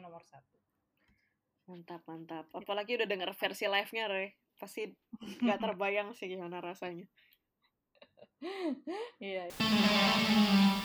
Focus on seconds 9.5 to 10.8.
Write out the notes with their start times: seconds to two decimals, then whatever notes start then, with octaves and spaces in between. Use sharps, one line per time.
9.60 A3
9.72 G#3
9.79 G3
9.84 G#3
9.95 G3
10.06 A3
10.19 A3
10.29 G#3
10.48 G3